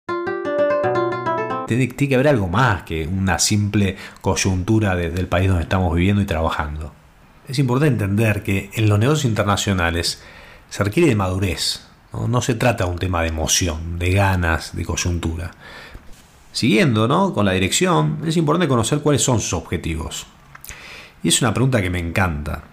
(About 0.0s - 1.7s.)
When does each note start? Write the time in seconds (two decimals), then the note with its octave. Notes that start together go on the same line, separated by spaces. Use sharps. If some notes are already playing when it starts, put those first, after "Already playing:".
0.09 F4
0.27 G4
0.45 D4
0.58 D4
0.70 C5
0.83 B2
0.95 F4
1.12 F4
1.26 E4
1.38 A4
1.50 C4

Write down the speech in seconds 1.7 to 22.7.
Tiene, que haber algo más que una simple coyuntura del país donde estamos viviendo y trabajando. Es importante entender que en los negocios internacionales se requiere de madurez. ¿no? se trata de un tema de emoción, de ganas, de coyuntura. Siguiendo ¿no? con la dirección, es importante conocer cuáles son sus objetivos. Y es una pregunta que me encanta.